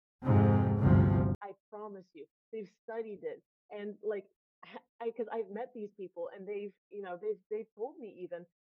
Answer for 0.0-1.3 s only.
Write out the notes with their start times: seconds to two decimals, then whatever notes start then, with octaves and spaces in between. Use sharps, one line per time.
0.24 F2 G#2 C3
0.79 G1 D2 C3 F3